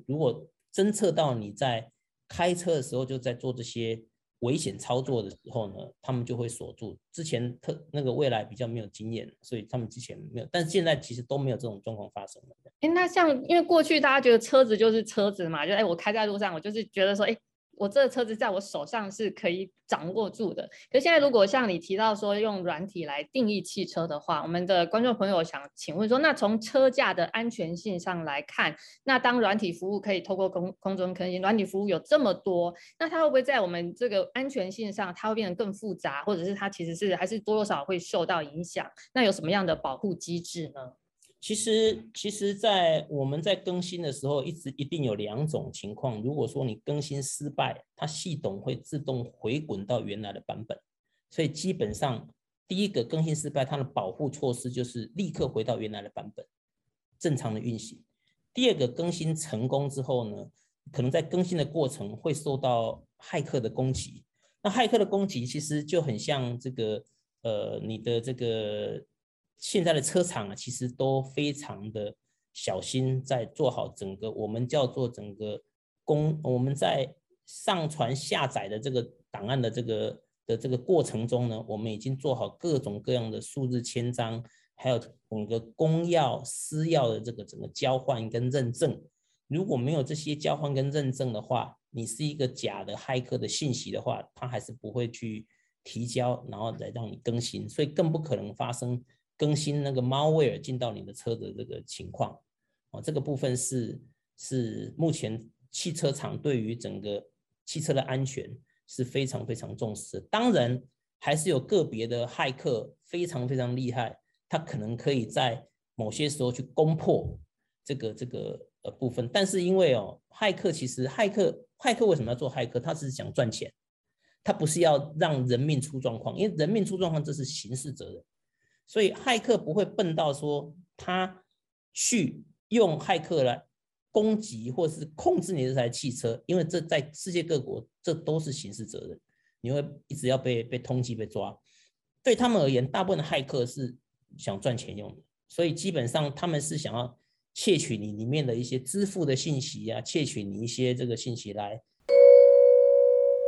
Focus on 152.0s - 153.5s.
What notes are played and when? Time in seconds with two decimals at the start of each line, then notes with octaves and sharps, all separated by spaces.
152.09 B4 C#5